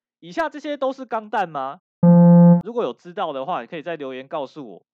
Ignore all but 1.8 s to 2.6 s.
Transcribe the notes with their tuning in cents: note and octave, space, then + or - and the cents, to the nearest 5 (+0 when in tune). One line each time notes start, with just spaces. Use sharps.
F3 -20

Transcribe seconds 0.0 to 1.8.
以下这些都是钢弹吗？